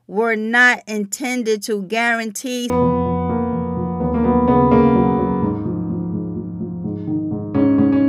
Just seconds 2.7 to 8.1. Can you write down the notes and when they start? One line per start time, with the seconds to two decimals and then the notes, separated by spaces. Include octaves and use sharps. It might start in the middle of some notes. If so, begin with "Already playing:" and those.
Already playing: F2 B3
2.82 F2
3.06 F2
3.29 F3 A#3
3.53 F2
3.77 F3
4.00 D#2 B3
4.14 A#3
4.24 F#3 B3
4.48 C#3 B3
4.71 C#3 A#3
4.95 F#3
5.18 F#3
5.42 G#2
5.66 F3
5.90 F3
6.13 G#2
6.36 F3
6.61 F3
6.84 G#2
7.07 D#3
7.31 G#2
7.54 G#2 C#4
7.78 G#2 C#4
7.92 C#4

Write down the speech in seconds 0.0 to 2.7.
were not intended to guarantee